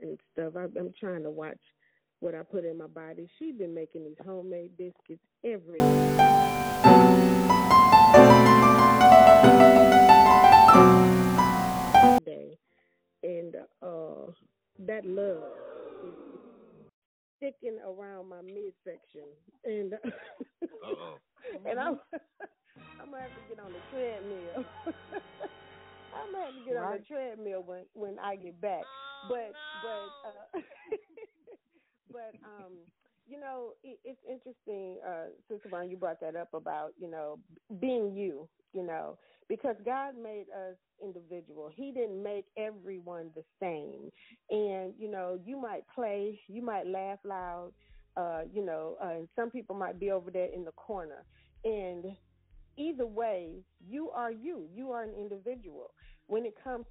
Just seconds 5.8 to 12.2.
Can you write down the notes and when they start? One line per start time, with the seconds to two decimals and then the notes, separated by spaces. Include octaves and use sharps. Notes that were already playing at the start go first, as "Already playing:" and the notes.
Already playing: D3 G3 B3
6.19 G5
6.84 C3 F#3 B3 A5
7.50 B5
7.71 C6
7.92 A5
8.13 B2 A3 C4 D5
8.30 B5
8.46 C6
8.62 D6
8.79 C6
9.01 F#5
9.12 E5
9.27 E5
9.43 C3 G3 B3 F#5
9.60 E5
9.76 E5
9.92 F#5
10.09 A5
10.26 C6
10.30 B5
10.44 G5
10.52 A5
10.68 E6
10.73 B2 F#3 C4 D6
11.38 B5
11.94 G5
12.03 B3